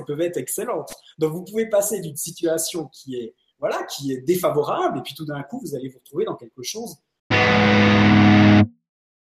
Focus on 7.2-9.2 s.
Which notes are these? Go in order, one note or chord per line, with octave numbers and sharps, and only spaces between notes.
G#2 B3